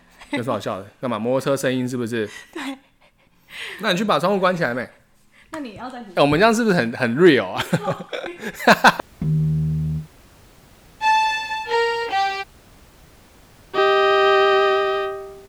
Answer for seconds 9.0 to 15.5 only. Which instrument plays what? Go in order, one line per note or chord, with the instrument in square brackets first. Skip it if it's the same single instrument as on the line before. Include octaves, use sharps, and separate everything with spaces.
[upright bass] D#2
[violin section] A5
A#4
G4
[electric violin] G4 D#5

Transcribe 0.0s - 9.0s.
有什么好笑的？干嘛？摩托车声音是不是？对，那你去把窗户关起来没？那你要在、欸…… 我们这样是不是很很 real 啊？